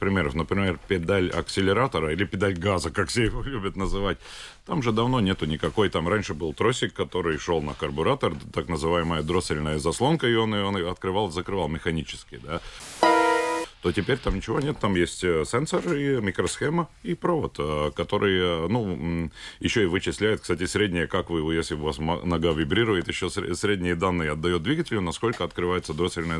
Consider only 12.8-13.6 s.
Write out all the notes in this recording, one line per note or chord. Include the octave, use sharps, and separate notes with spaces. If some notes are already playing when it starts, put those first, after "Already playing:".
E4 A#4 B4 D#5 F5 B5